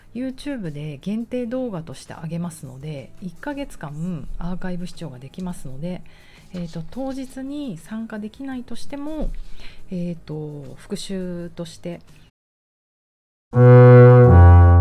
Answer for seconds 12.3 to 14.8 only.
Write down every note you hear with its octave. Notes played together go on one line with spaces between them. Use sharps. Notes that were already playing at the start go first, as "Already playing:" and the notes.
B2
F2